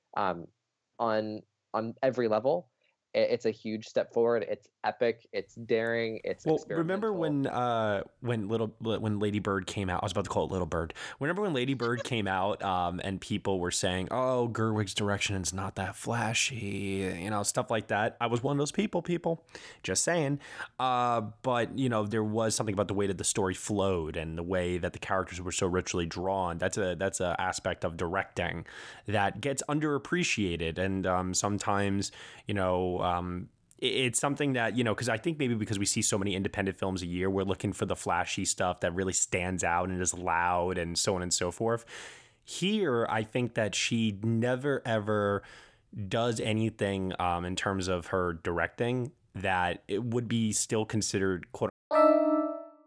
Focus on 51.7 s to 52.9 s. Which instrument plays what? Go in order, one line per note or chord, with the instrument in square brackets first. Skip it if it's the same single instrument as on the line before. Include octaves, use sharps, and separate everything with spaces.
[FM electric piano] D4 D#4 D5 E5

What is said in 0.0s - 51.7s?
um, on on every level it's a huge step forward. It's epic. It's daring. It's well. Remember when uh, when little when Lady Bird came out? I was about to call it Little Bird. Remember when Lady Bird came out um, and people were saying, "Oh, Gerwig's direction is not that flashy," you know, stuff like that. I was one of those people. People, just saying. Uh, but you know, there was something about the way that the story flowed and the way that the characters were so richly drawn. That's a that's a aspect of directing that gets underappreciated, and um, sometimes you know um, it's something that you know because i think maybe because we see so many independent films a year we're looking for the flashy stuff that really stands out and is loud and so on and so forth. Here i think that she never ever does anything um, in terms of her directing that it would be still considered quote